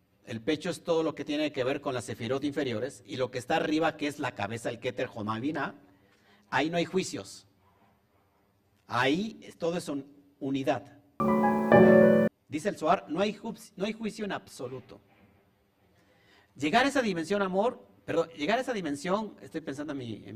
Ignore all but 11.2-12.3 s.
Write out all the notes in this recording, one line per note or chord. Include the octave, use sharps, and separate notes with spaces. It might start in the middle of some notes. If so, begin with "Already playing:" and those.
Already playing: E2 D3 F#3 A3 D6
B5
G#5
E2 B2 F#3 A3 D5
C#5
B4